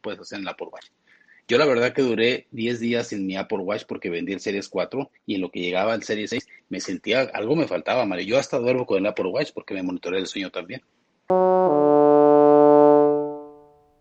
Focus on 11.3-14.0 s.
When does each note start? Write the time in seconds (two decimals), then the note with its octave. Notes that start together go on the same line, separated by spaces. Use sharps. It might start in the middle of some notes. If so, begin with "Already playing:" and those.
Already playing: F#3
11.69 D3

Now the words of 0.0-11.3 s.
puedes hacer en el Apple Watch. Yo la verdad que duré 10 días en mi Apple Watch porque vendí el Series 4 y en lo que llegaba al Series 6 me sentía, algo me faltaba, Mario. Yo hasta duermo con el Apple Watch porque me monitorea el sueño también.